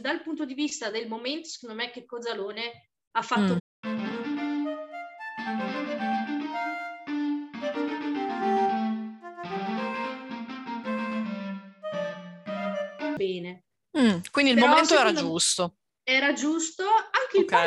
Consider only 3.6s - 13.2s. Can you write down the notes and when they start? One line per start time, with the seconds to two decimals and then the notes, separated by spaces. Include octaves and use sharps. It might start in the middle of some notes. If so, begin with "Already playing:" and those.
3.85 A3 C5
3.98 G3
4.05 C4 A4
4.11 A#3 A#4
4.25 D4
4.38 D4 F5
4.65 D#5
4.93 F5
5.20 A5
5.37 A#3 A5
5.46 A3 G5
5.59 G3 C5
5.68 C4
5.74 D4 C5
5.86 A#3 D5
6.00 A3 G5
6.13 A#3
6.27 D4
6.41 D#4
6.54 F5
7.08 D4
7.55 A#3
7.62 C4 D5
7.75 D4 A#4
7.88 D#4 A4
8.02 D4 A4
8.15 C4 G4
8.28 A#3 F4
8.40 A3 G4
8.57 A#3
8.69 A3
9.23 F4
9.37 F4
9.45 F3
9.50 G4
9.55 G3
9.64 A3 G4
9.77 A#3 C5
9.95 A#3
10.04 C4
10.31 A#3
10.49 C4
10.67 A#3
10.85 A3 C5
10.98 A#3
11.11 A3
11.26 G3
11.84 D#5
11.92 F3 D5
12.47 G3 D#5
12.56 F5
12.64 D#5
12.73 D5
13.00 D4 D#4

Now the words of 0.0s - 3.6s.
dal punto di vista del momento, secondo me che Cozzalone ha fatto mm.